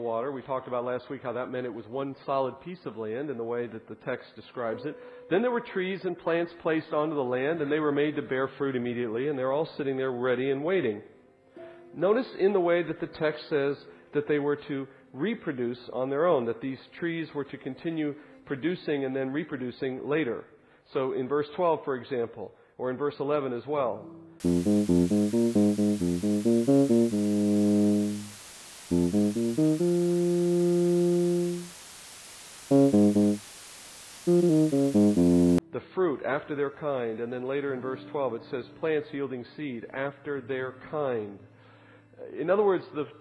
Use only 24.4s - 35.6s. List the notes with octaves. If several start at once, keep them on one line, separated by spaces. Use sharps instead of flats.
F2
G#2
F2
G#2
A#2
G#2
G#2
F2
G#2
A#2
C#3
A#2
G#2
F2
G#2
A#2
D#3
F3
C#3
G#2
G#2
F3
F3
D#3
C#3
G#2
F2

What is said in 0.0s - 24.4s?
water. We talked about last week how that meant it was one solid piece of land in the way that the text describes it. Then there were trees and plants placed onto the land and they were made to bear fruit immediately and they're all sitting there ready and waiting. Notice in the way that the text says that they were to reproduce on their own, that these trees were to continue producing and then reproducing later. So in verse 12, for example, or in verse 11 as well,